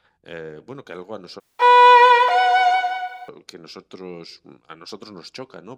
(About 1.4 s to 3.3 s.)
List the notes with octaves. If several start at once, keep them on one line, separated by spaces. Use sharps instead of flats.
B4
F#5